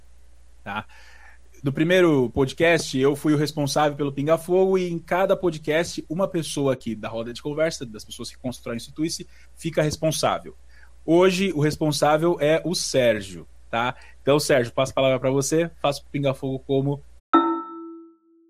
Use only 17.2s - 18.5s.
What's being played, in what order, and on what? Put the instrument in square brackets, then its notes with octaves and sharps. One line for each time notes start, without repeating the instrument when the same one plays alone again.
[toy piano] E4 E6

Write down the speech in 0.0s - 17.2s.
Tá? do primeiro podcast, eu fui o responsável pelo Pinga Fogo e em cada podcast, uma pessoa aqui da roda de conversa, das pessoas que constroem o Instituice, fica responsável. Hoje, o responsável é o Sérgio, tá? Então, Sérgio, passo a palavra para você, faça o Pinga Fogo como,